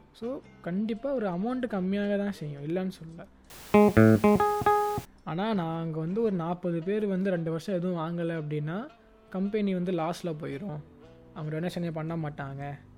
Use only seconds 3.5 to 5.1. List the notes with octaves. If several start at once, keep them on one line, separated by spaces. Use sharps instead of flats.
G#3
A2
G#3
G#4
G#4